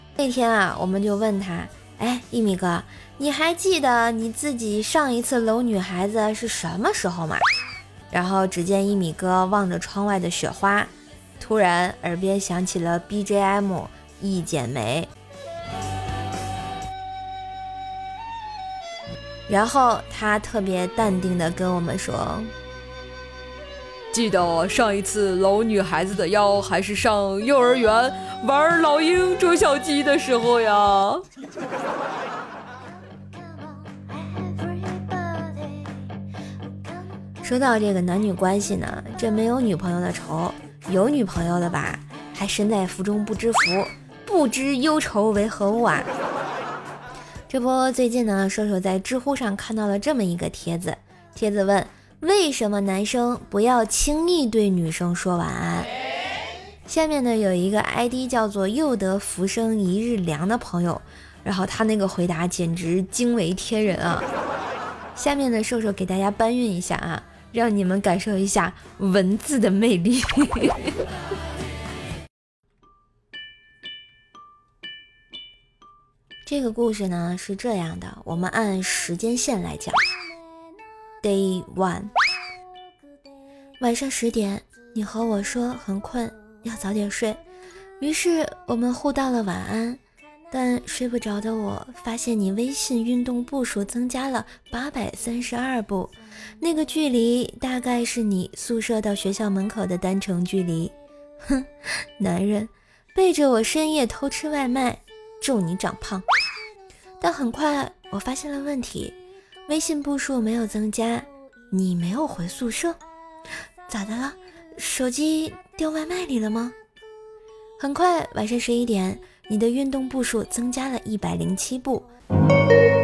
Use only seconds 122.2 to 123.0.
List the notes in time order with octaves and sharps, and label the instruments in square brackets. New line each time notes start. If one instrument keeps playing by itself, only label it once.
[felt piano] G#1 G#2 D#3 G#3 D#4
[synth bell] C#5
A#4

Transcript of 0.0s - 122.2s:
那天啊，我们就问他：“哎，一米哥，你还记得你自己上一次搂女孩子是什么时候吗？”然后只见一米哥望着窗外的雪花。突然，耳边响起了 BGM《一剪梅》，然后他特别淡定的跟我们说：“记得上一次搂女孩子的腰，还是上幼儿园玩老鹰捉小鸡的时候呀。”说到这个男女关系呢，这没有女朋友的愁。有女朋友的吧，还身在福中不知福，不知忧愁为何物啊！这不，最近呢，瘦瘦在知乎上看到了这么一个帖子，帖子问：为什么男生不要轻易对女生说晚安？下面呢有一个 ID 叫做“又得浮生一日凉”的朋友，然后他那个回答简直惊为天人啊！下面呢，瘦瘦给大家搬运一下啊。让你们感受一下文字的魅力。这个故事呢是这样的，我们按时间线来讲。Day one，晚上十点，你和我说很困，要早点睡，于是我们互道了晚安。但睡不着的我发现你微信运动步数增加了八百三十二步，那个距离大概是你宿舍到学校门口的单程距离。哼，男人背着我深夜偷吃外卖，祝你长胖。但很快我发现了问题，微信步数没有增加，你没有回宿舍，咋的了？手机掉外卖里了吗？很快晚上十一点。你的运动步数增加了一百零七步，